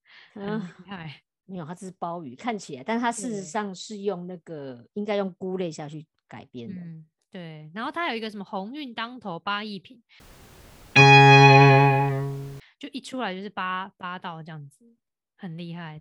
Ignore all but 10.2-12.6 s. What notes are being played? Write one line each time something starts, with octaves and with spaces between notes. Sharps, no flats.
C#3 G#5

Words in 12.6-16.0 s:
就一出来就是八八道这样子，很厉害。